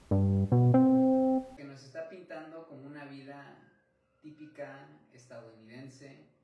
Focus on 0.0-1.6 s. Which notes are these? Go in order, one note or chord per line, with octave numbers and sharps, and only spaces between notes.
G2
B2
C4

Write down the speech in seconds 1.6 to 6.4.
que nos está pintando como una vida típica estadounidense,